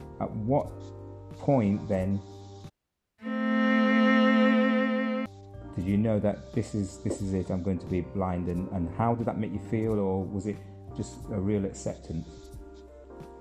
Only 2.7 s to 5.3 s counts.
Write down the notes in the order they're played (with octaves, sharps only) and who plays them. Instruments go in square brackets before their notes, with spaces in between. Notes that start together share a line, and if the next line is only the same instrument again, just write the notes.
[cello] A3 C4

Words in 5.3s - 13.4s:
did you know that this is this is it? I'm going to be blind, and and how did that make you feel, or was it just a real acceptance?